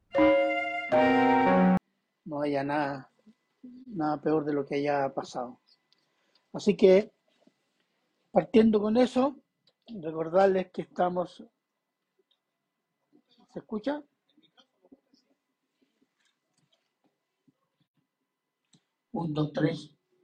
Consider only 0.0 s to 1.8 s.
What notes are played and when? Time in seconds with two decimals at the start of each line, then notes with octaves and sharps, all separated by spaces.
0.15 D#4 C#5 F5
0.92 B2 C4 A#4 D#5 G5 A#5
1.45 F#3 C#4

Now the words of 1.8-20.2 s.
no haya nada, nada peor de lo que haya pasado. Así que, partiendo con eso, recordarles que estamos... ¿Se escucha? Un, dos, tres.